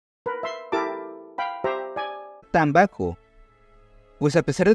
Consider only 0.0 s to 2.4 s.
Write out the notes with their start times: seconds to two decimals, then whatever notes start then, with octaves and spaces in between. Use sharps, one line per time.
0.26 A#4 B4
0.43 E5 C6
0.72 E4 G4 A4 A#4 A5 D6
1.38 F5 G5 B5
1.64 G4 C5 E5 A#5
1.96 D5 G#5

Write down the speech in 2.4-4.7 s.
tan bajo? Pues a pesar de